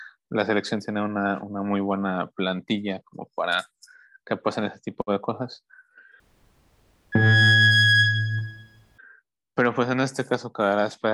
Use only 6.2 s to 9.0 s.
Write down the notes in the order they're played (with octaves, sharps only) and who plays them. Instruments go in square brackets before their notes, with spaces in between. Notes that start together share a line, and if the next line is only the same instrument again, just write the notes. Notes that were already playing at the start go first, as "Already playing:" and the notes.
[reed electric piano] A2 [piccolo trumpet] G#6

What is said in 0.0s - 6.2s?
la selección tiene una, una muy buena plantilla como para que pasen ese tipo de cosas.